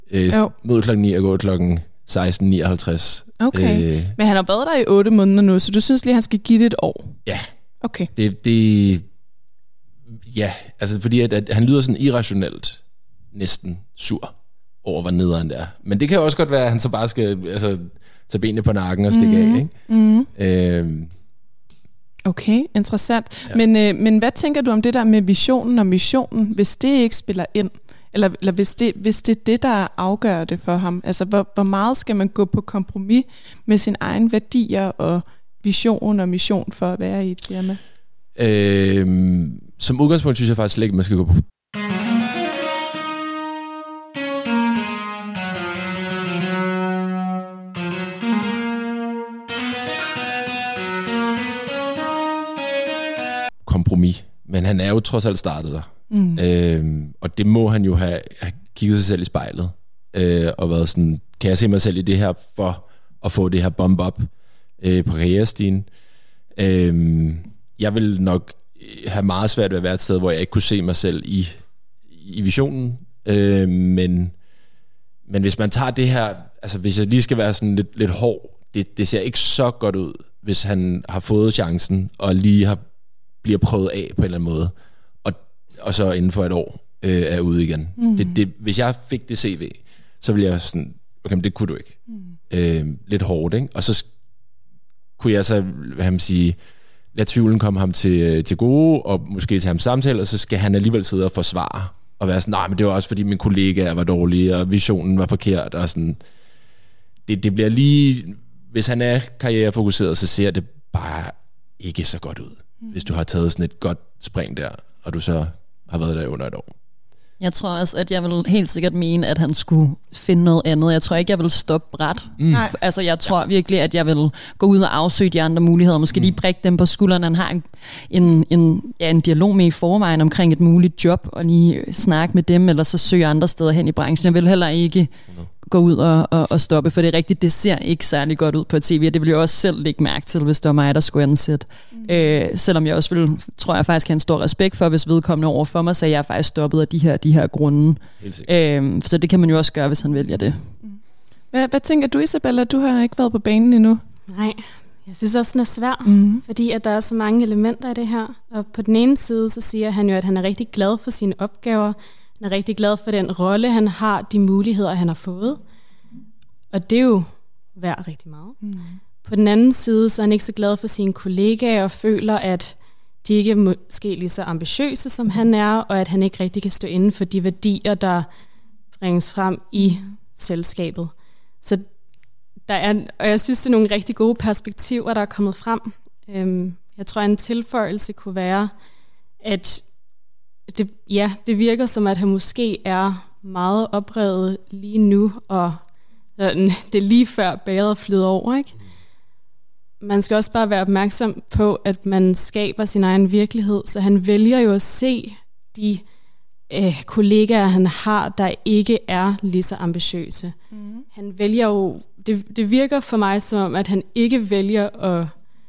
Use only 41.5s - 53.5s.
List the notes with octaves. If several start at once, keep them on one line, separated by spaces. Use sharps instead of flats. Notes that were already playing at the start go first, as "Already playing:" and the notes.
G#3
F#3
G#3
A#3
B3
F4
D#4
C#4
D#4
D#4
C#4
A#3
G#3
F#3
F3
F#3
F#3
F#3
F3
F#3
F3
F#3
A#3
G#3
A#3
A#3
B3
B3
D#4
F4
D#4
B3
B3
F#3
A#3
B3
C#4
D#4
C#4
D#4
B3